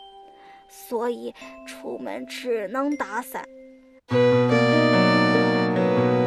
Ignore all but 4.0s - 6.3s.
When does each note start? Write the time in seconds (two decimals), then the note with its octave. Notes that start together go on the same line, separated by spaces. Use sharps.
4.10 B2 B4
4.32 B2
4.51 A#3 D5
4.72 D#4
4.93 F#3
5.13 D#4
5.34 A#3
5.54 F#3
5.75 F#3 B4
5.96 B2